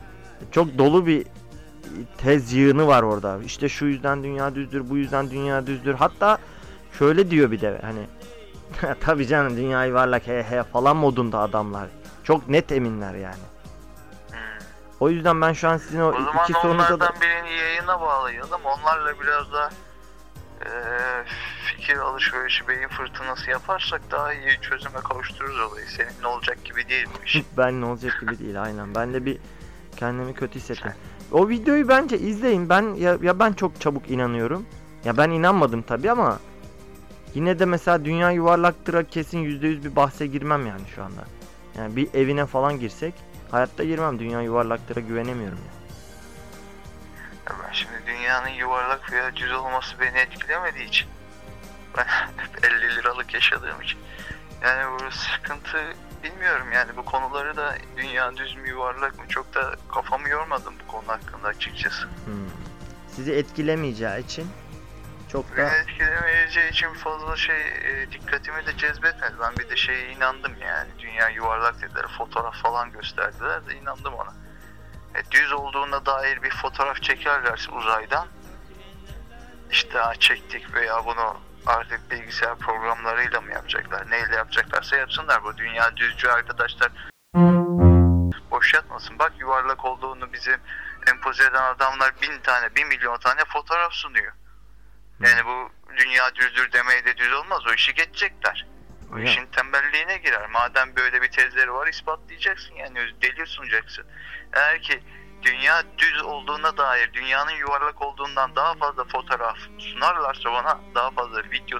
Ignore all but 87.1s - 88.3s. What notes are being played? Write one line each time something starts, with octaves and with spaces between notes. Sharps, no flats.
F3
F2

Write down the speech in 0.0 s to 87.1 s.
çok dolu bir tez yığını var orada. İşte şu yüzden dünya düzdür bu yüzden dünya düzdür. Hatta şöyle diyor bir de hani tabi canım dünya yuvarlak he he falan modunda adamlar çok net eminler yani Hmm. o yüzden ben şu an sizin o, O zaman iki sorunuza da birini yayına bağlayalım. Onlarla biraz da e, fikir alışverişi, beyin fırtınası yaparsak daha iyi çözüme kavuştururuz olayı. Senin ne olacak gibi değil bu iş. ben ne olacak gibi değil aynen. Ben de bir kendimi kötü hissettim. O videoyu bence izleyin. Ben ya, ya ben çok çabuk inanıyorum. Ya ben inanmadım tabi ama yine de mesela dünya yuvarlaktır'a kesin %100 bir bahse girmem yani şu anda. Yani bir evine falan girsek hayatta girmem. Dünya yuvarlaktır'a güvenemiyorum ya. Ya ben şimdi dünyanın yuvarlak veya düz olması beni etkilemediği için ben hep 50 liralık yaşadığım için yani bu sıkıntı bilmiyorum yani bu konuları da dünya düz mü yuvarlak mı çok da kafamı yormadım bu konu hakkında açıkçası. Hmm. Sizi etkilemeyeceği için çok da etkilemeyeceği için fazla şey e, dikkatimi de cezbetmedi. Ben bir de şeye inandım yani. Dünya yuvarlak dediler. Fotoğraf falan gösterdiler de inandım ona. E, düz olduğuna dair bir fotoğraf çekerlerse uzaydan işte çektik veya bunu artık bilgisayar programlarıyla mı yapacaklar? Neyle yapacaklarsa yapsınlar. Bu dünya düzcü arkadaşlar